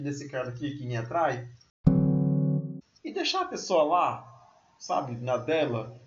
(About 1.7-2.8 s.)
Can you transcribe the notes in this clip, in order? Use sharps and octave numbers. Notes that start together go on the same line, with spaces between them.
D3 E3 F#3 C4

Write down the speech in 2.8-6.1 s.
e deixar a pessoa lá, sabe, na dela.